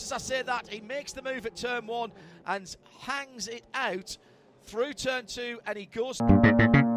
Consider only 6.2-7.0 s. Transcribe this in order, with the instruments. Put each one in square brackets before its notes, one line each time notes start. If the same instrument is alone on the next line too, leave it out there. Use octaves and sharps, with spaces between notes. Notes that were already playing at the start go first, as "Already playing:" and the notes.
Already playing: [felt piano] A#2
[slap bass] G2
G#2
A2
C#3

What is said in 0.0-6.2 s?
as I say that, he makes the move at turn one and hangs it out through turn two and he goes